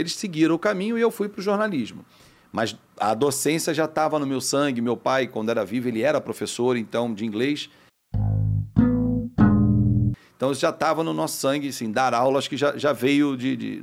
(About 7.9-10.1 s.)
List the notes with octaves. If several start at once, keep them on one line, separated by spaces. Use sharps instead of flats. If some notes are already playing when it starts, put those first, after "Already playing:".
G#1
A1 A#3 B3
D#1 G2 A#2 G#3